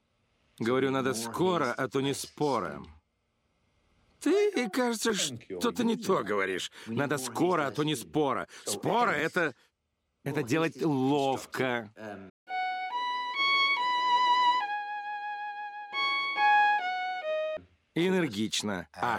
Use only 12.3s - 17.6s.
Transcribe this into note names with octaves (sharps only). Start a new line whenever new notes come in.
F#5
B5
C#6
B5
G#5
C#6
G#5
F#5
D#5